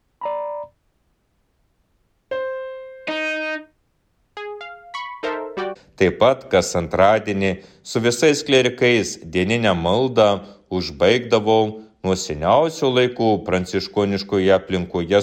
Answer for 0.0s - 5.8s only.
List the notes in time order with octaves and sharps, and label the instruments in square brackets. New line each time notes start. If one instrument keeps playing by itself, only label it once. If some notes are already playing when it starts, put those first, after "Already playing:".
[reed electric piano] D5 A#5 B5
[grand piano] C5
[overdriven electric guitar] D#4
[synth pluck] G#4
F5
B5 C#6
D#4 A4 A#4 C5 E5
G3 F#4 D5 G5